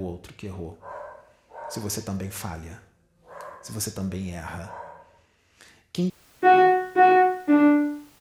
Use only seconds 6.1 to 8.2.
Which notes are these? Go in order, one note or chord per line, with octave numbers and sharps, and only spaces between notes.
F#4
F#4
D4